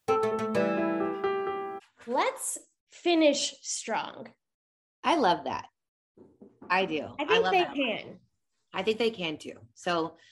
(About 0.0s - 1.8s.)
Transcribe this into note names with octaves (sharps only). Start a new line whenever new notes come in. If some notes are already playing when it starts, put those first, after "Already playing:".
C4 A4
A3
A4
A3
E3 G3
E4
G4
G4
G4